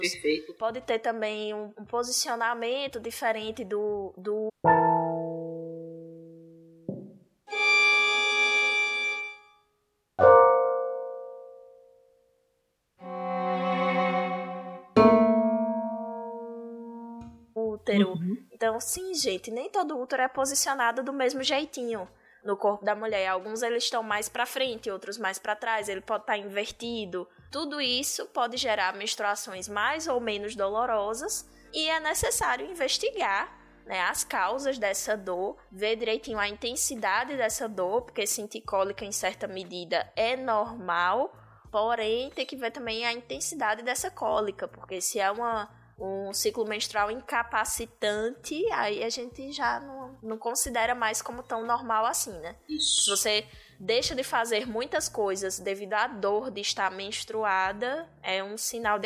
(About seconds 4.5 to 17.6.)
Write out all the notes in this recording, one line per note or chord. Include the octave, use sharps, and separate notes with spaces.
E3 A#4 A5
G#4 D6
A#4 C5 D5 F5 F#5
F#3 C4 F#4
A3 A#3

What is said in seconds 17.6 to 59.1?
útero. Uhum. Então, sim, gente, nem todo útero é posicionado do mesmo jeitinho no corpo da mulher. Alguns eles estão mais para frente, outros mais para trás, ele pode estar invertido. Tudo isso pode gerar menstruações mais ou menos dolorosas e é necessário investigar né, as causas dessa dor, ver direitinho a intensidade dessa dor, porque sentir cólica em certa medida é normal, porém tem que ver também a intensidade dessa cólica, porque se é uma, um ciclo menstrual incapacitante, aí a gente já não, não considera mais como tão normal assim, né? Se você deixa de fazer muitas coisas devido à dor de estar menstruada, é um sinal de